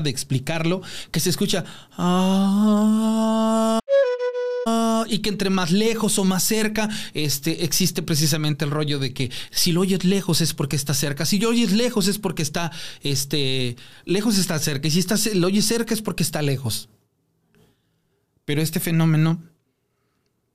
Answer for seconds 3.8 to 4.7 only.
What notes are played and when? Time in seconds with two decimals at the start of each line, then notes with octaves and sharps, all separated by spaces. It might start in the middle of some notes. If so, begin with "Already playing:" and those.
3.89 C#5
4.03 B4
4.18 B4
4.32 B4